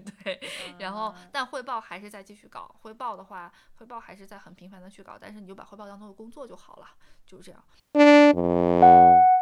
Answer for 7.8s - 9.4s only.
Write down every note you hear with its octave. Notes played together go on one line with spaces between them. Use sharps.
D4
F2
F#5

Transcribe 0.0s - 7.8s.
对，然后但汇报还是在继续搞，汇报的话，汇报还是在很频繁的去搞，但是你就把汇报当做工作就好了，就是这样。